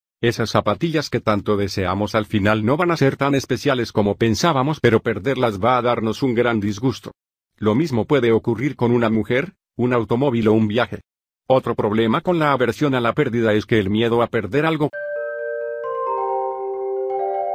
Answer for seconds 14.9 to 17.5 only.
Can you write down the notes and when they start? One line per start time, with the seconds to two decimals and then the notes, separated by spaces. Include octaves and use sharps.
14.93 D5 G6
15.16 A#4
15.39 D5
15.61 A#4
15.84 C5 C6
15.95 C6
16.06 G4 A#5
16.17 G5
16.29 C5
16.51 G4
16.74 G4
16.97 C5
17.10 G5
17.19 D5 F5
17.34 G5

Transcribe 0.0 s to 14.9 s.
Esas zapatillas que tanto deseamos al final no van a ser tan especiales como pensábamos, pero perderlas va a darnos un gran disgusto. Lo mismo puede ocurrir con una mujer, un automóvil o un viaje. Otro problema con la aversión a la pérdida es que el miedo a perder algo